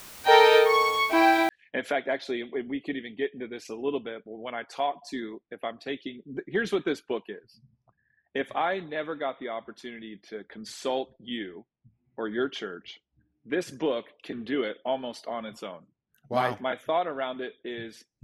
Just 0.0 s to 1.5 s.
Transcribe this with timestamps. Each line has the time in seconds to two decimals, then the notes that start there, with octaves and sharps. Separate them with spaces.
0.25 A4 A#4 D#5 G5
0.68 C#6
1.11 E4 G5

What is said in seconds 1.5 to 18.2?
in fact, actually, we could even get into this a little bit. But when I talk to, if I'm taking, here's what this book is. If I never got the opportunity to consult you or your church, this book can do it almost on its own. Wow. My, my thought around it is